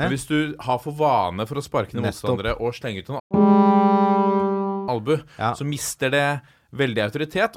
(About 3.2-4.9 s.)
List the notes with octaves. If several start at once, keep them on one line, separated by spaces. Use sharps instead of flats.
G3 G#3